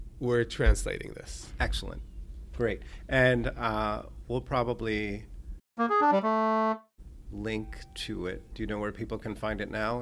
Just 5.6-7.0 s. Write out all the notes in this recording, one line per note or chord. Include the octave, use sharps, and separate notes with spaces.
A#3
G#4
D4
G3
A3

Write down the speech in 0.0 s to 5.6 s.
we're translating this. Excellent. Great. And uh, we'll probably